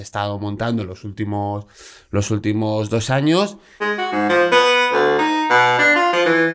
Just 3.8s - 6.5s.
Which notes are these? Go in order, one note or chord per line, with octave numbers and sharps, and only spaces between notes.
G#3
F#4
G#2
F3
B3
D2
D#4
B2
D4
F4
F3
E3